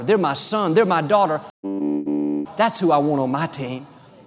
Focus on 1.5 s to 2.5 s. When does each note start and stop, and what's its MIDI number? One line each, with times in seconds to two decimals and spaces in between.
1.63 1.78 43
1.80 1.99 38
2.06 2.42 38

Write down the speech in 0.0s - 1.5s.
They're my son. They're my daughter.